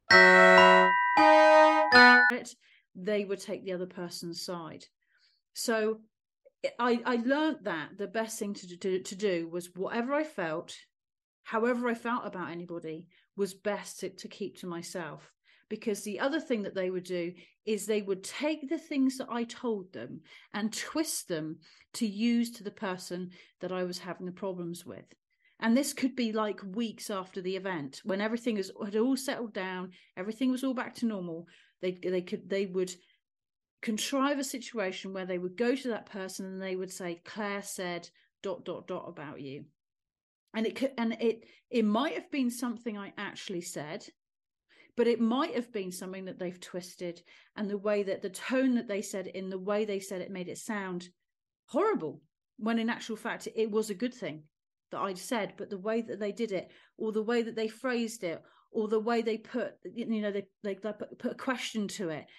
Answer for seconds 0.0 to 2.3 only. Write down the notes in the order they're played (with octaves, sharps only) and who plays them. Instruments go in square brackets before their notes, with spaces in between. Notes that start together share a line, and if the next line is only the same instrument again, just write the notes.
[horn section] F#3 E5 [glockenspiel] G6 A#6 B6
[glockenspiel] B5
[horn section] D#4 [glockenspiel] G#5
[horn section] B3 [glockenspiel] F#6 A6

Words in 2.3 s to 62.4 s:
it, they would take the other person's side. So I, I learned that the best thing to do, to do was whatever I felt, however I felt about anybody was best to, to keep to myself. Because the other thing that they would do is they would take the things that I told them and twist them to use to the person that I was having the problems with. And this could be like weeks after the event when everything was, had all settled down, everything was all back to normal. They they could they would contrive a situation where they would go to that person and they would say, Clare said dot dot dot about you and it and it it might have been something i actually said but it might have been something that they've twisted. And the way that the tone that they said in the way they said it made it sound horrible when in actual fact it was a good thing that i'd said. But the way that they did it or the way that they phrased it or the way they put you know they, they, they put a question to it.